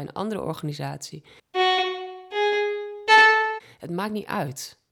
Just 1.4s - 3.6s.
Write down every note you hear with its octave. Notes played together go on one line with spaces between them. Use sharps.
F#4
G#4
A4